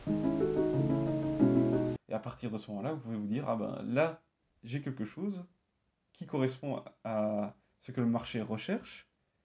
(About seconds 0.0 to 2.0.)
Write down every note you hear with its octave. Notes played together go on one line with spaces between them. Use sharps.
D#3 G#3 D#4
C#4 E4
F#4 A4
D#4 F#4
C#3 E3 A3 D#4
C#4 E4
D#4
D#4
B2 G#3 C#4 E4
C#4 E4
D#4 F#4